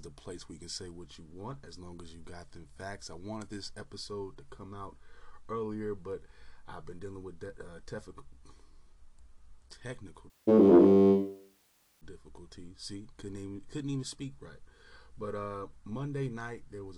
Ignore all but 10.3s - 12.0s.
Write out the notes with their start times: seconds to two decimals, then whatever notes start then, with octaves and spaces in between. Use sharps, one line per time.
10.48 A2
10.59 G2
10.69 F2
10.79 G2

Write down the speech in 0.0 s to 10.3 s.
the place where you can say what you want as long as you got them facts. I wanted this episode to come out earlier, but I've been dealing with de- uh, tef- technical